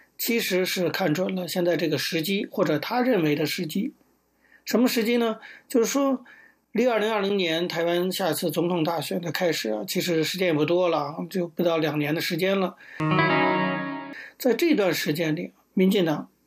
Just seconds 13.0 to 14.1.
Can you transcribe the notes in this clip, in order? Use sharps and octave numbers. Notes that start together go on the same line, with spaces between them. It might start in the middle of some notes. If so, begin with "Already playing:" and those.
Already playing: D#3
F#3
E4
C#4 D#4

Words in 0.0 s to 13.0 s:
其实是看准了现在这个时机，或者他认为的时机。什么时机呢？就是说，离二零二零年台湾下次总统大选的开始啊，其实时间也不多了，就不到两年的时间了。